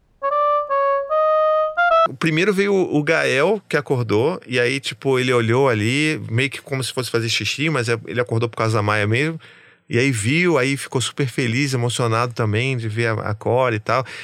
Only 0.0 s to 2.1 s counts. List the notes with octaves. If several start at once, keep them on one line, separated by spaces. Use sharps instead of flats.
C#5
D5
C#5
D#5
F5
E5